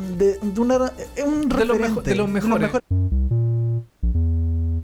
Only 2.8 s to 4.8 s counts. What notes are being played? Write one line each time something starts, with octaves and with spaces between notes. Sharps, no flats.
F#2
C2
A#2
A#1
E2